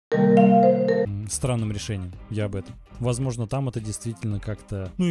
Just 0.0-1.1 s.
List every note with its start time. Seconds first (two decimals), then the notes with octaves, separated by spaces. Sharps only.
0.12 C3 D#3 G3 A#3 A#4
0.37 F5
0.63 C5
0.89 A#4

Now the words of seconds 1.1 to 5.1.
странным решением. Я об этом. Возможно, там это действительно как-то, ну,